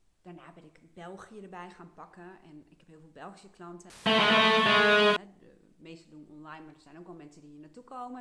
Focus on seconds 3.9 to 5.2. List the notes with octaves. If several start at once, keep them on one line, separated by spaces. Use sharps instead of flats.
A3
G#3
A3
G#3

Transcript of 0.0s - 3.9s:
daarna ben ik België erbij gaan pakken. En ik heb heel veel Belgische klanten.